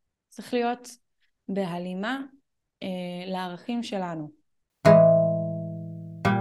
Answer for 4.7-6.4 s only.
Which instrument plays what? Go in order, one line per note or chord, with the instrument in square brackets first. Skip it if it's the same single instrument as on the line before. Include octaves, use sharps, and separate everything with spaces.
[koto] A2 E3 G#3
A#2 G3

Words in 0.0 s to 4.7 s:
צריך להיות בהלימה אה, לערכים שלנו,